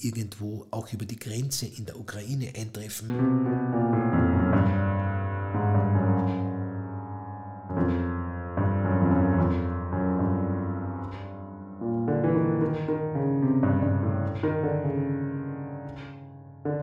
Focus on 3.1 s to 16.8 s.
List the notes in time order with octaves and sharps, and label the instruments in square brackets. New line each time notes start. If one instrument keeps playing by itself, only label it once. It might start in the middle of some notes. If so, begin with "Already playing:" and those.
Already playing: [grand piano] B2
C3
B2
A#2
A2
F2
F#2
G2
G#2
G2
F#2
F#2
F2
G2
F#2
F2
F#2
F#2
F2
F#2
G2
A#2
D3
E3
D#3
D#3
D#3
C#3
C3
G2
G2
A2
D#3
D3
C#3
D3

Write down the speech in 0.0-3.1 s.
irgendwo auch über die Grenze in der Ukraine eintreffen